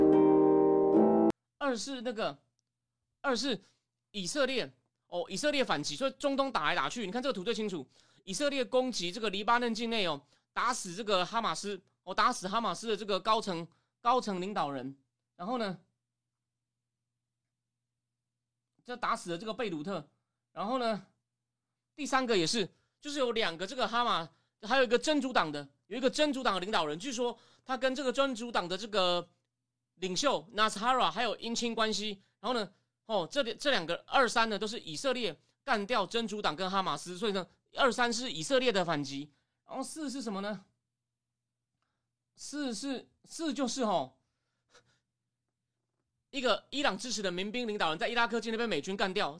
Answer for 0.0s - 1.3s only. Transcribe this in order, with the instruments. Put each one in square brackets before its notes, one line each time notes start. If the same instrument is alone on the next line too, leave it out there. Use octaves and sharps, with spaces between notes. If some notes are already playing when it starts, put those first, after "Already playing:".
Already playing: [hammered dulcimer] D#3 G3 C4 D#4 G4
A#4 C5
A2 E3 A3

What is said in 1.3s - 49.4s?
二是那个，二是以色列哦，以色列反击，所以中东打来打去，你看这个图最清楚。以色列攻击这个黎巴嫩境内哦，打死这个哈马斯，哦，打死哈马斯的这个高层高层领导人，然后呢，就打死了这个贝鲁特，然后呢，第三个也是，就是有两个这个哈马，还有一个真主党的，有一个真主党的领导人，据说他跟这个真主党的这个领袖纳斯哈拉还有姻亲关系，然后呢，哦，这里这两个二三呢都是以色列干掉真主党跟哈马斯，所以呢，二三是以色列的反击，然后四是什么呢？四是四就是哦。一个伊朗支持的民兵领导人，在伊拉克境内被美军干掉。